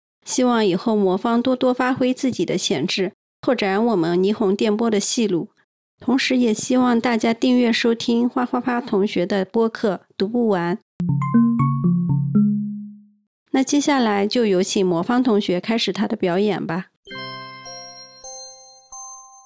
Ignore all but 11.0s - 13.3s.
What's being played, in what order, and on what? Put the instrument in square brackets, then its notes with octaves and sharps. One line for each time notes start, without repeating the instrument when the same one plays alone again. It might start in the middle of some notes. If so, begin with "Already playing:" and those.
Already playing: [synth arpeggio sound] F3
C#3
C6
A#3
C#3 C#6
F3
C#3
G#3